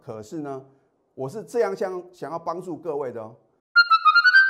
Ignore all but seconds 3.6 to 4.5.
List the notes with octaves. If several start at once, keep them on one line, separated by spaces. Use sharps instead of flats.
F6
E6
D#6
F6
F#6
G6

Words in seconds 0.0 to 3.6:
可是呢，我是这样想想要帮助各位的哦。